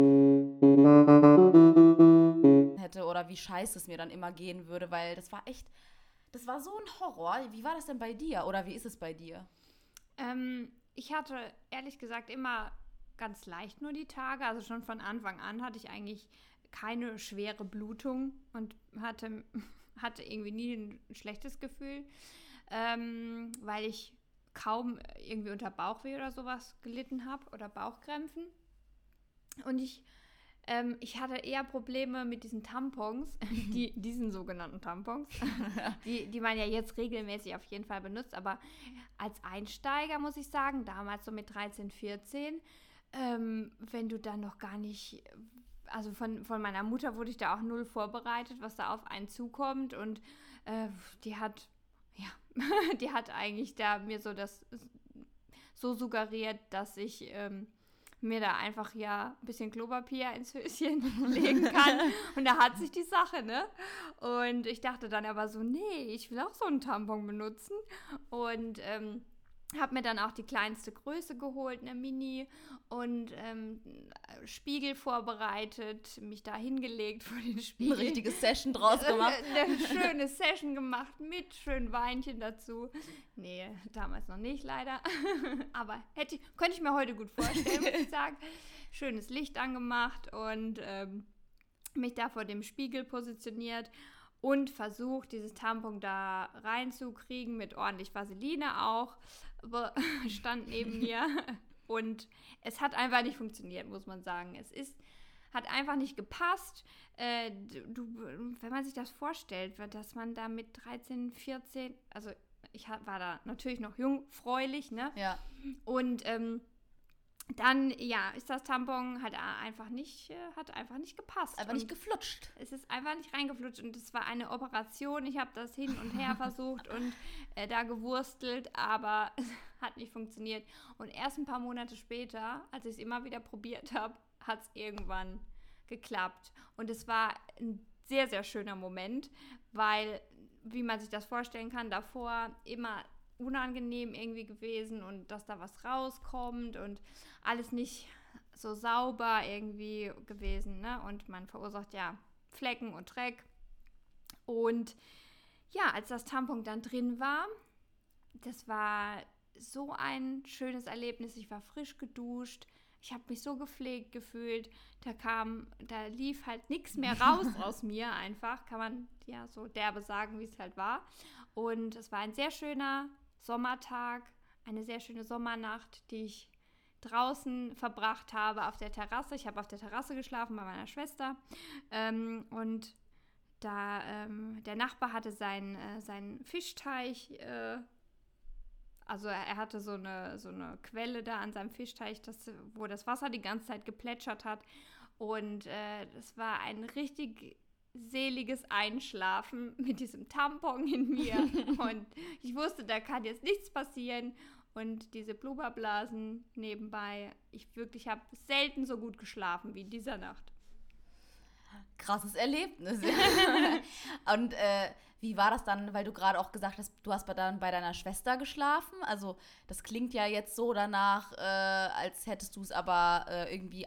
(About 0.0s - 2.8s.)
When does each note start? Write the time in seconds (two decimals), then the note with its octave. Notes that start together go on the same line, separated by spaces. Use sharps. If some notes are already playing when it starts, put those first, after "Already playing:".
Already playing: C#3
0.62 C#3
0.77 C#3
0.85 D3
1.07 D3
1.23 D3
1.37 F#3
1.54 E3
1.76 E3
1.99 E3
2.44 C#3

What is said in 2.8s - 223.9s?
hätte oder wie scheiße es mir dann immer gehen würde, weil das war echt, das war so ein Horror. Wie war das denn bei dir oder wie ist es bei dir? Ähm, ich hatte ehrlich gesagt immer ganz leicht nur die Tage. Also schon von Anfang an hatte ich eigentlich keine schwere Blutung und hatte, hatte irgendwie nie ein schlechtes Gefühl, ähm, weil ich kaum irgendwie unter Bauchweh oder sowas gelitten habe oder Bauchkrämpfen. Und ich, ähm, ich hatte eher Probleme mit diesen Tampons, die, diesen sogenannten Tampons, die, die man ja jetzt regelmäßig auf jeden Fall benutzt. Aber als Einsteiger muss ich sagen, damals so mit 13, 14, ähm, wenn du dann noch gar nicht also von, von meiner Mutter wurde ich da auch null vorbereitet, was da auf einen zukommt. Und äh, die hat, ja, die hat eigentlich da mir so das so suggeriert, dass ich ähm, mir da einfach ja ein bisschen Klopapier ins Höschen legen kann. Und da hat sich die Sache, ne? Und ich dachte dann aber so, nee, ich will auch so einen Tampon benutzen. Und ähm, habe mir dann auch die kleinste Größe geholt, eine Mini und ähm, Spiegel vorbereitet, mich da hingelegt vor den Spiegel. Eine richtige Session draus gemacht. eine schöne Session gemacht mit schönen Weinchen dazu. Nee, damals noch nicht leider. Aber hätte könnte ich mir heute gut vorstellen, muss ich sagen. Schönes Licht angemacht und ähm, mich da vor dem Spiegel positioniert und versucht, dieses Tampon da reinzukriegen mit ordentlich Vaseline auch. Stand neben mir. Und es hat einfach nicht funktioniert, muss man sagen. Es ist, hat einfach nicht gepasst. Äh, du, wenn man sich das vorstellt, dass man da mit 13, 14, also ich war da natürlich noch jungfräulich, ne? Ja. Und ähm, dann, ja, ist das Tampon halt einfach nicht, äh, hat einfach nicht gepasst. Einfach nicht geflutscht. Es ist einfach nicht reingeflutscht und es war eine Operation. Ich habe das hin und her versucht und äh, da gewurstelt, aber es hat nicht funktioniert. Und erst ein paar Monate später, als ich es immer wieder probiert habe, hat es irgendwann geklappt. Und es war ein sehr, sehr schöner Moment, weil, wie man sich das vorstellen kann, davor immer unangenehm irgendwie gewesen und dass da was rauskommt und alles nicht so sauber irgendwie gewesen. Ne? Und man verursacht ja Flecken und Dreck. Und ja, als das Tampon dann drin war, das war so ein schönes Erlebnis. Ich war frisch geduscht. Ich habe mich so gepflegt gefühlt. Da kam, da lief halt nichts mehr raus aus mir einfach. Kann man ja so derbe sagen, wie es halt war. Und es war ein sehr schöner Sommertag, eine sehr schöne Sommernacht, die ich draußen verbracht habe auf der Terrasse. Ich habe auf der Terrasse geschlafen bei meiner Schwester ähm, und da ähm, der Nachbar hatte seinen, äh, seinen Fischteich, äh, also er hatte so eine, so eine Quelle da an seinem Fischteich, das, wo das Wasser die ganze Zeit geplätschert hat. Und äh, das war ein richtig seliges Einschlafen mit diesem Tampon in mir. und ich wusste, da kann jetzt nichts passieren. Und diese Blubberblasen nebenbei, ich wirklich habe selten so gut geschlafen wie in dieser Nacht krasses Erlebnis. und äh, wie war das dann, weil du gerade auch gesagt hast, du hast bei, dann bei deiner Schwester geschlafen? Also das klingt ja jetzt so danach, äh, als hättest du es aber äh, irgendwie